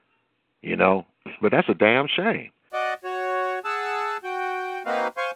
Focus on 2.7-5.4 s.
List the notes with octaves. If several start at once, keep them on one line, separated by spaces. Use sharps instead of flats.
F#4 D5 D#5
F#4 C#5
G#4 F#5 A5 E6
F#4 G5
A#3 C4 D#4 F#4 B4 F5
C5 F5 G#5 C6 C#6